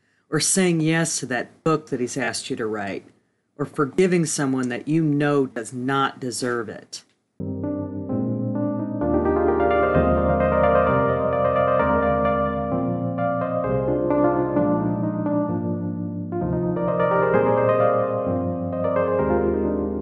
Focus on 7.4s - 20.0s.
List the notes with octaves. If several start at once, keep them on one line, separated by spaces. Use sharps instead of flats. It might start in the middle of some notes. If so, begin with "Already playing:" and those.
Already playing: G2 D#3 G3 C4 G4 A#4
D4
A#2 G#3 C4
D4
D#4
D#2 D#3 A#3 D4 F4
D#4 G4
D#4 G4
F4 G#4
G4 A#4
D5 F5
D5 F5
C5 D#5
D#2 D3 F3 G#3 C4 C5 D#5
A#4 D5
F5
C5 D#5
A#4 D5
D5 F5
C5 D#5
F2 C3 G3 C4 A#4 D5
C5 D#5
D5 F5
C5 D#5
D5 F5
C5 D#5
D#2 D3 G#3 C4 A#4 D5
D5 F5
D5 F5
A#2 F3 C4
D5 F5
C5 D#5
C2 C3 G3 G#4 C5
D4 F4
D4
F4
D#4
A#2 F3 G#3 D4
D#4
D#4
D4
G#2 F3 A#3
F4
D2 C3 F3 D#4
D#4
A#4 D5
C5 D#5
A#4 D5
G4 A#4
G#4 C5
A#2 G3 C4 G#4 C5
A#4 D5
C5 D#5
C5 D#5
D5 F5
G2 F3 C4
C5 D#5
A#4 D5
G#4 C5
G#4 C5
D#2 D#3 G#3 C4 G4 A#4
F4 G#4
D#4
D4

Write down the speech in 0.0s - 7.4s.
or saying yes to that book that He's asked you to write, or forgiving someone that you know does not deserve it.